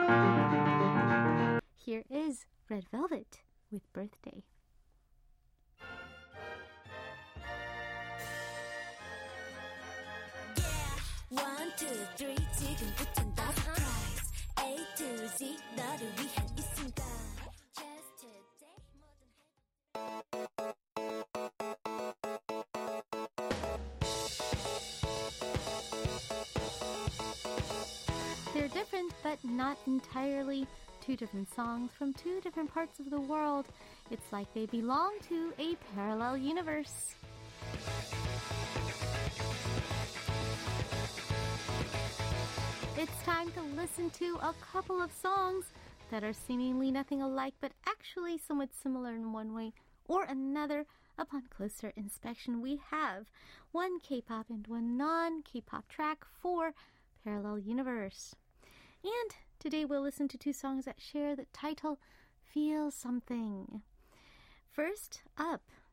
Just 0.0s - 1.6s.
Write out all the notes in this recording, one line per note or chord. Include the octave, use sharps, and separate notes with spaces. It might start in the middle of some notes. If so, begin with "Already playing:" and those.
Already playing: F4
A#2
G3
D3
D3
D3
G3
A#2
A#2
D#3
A#3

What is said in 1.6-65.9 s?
Here is Red Velvet with Birthday. One, two, three, 지금부턴 다 surprise. A to Z, 너를 위한 이 순간. Just today, 뭐든 해도 They're different, but not entirely. Two different songs from two different parts of the world. It's like they belong to a parallel universe. It's time to listen to a couple of songs that are seemingly nothing alike, but actually somewhat similar in one way or another. Upon closer inspection, we have one K pop and one non K pop track for Parallel Universe. And today we'll listen to two songs that share the title Feel Something. First up,